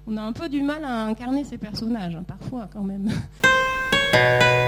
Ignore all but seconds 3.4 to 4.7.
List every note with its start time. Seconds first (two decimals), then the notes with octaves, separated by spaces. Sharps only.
3.44 C5
3.92 C#5
4.13 B2
4.40 B4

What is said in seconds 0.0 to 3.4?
a un peu du mal à incarner ces personnages, hein, parfois quand même.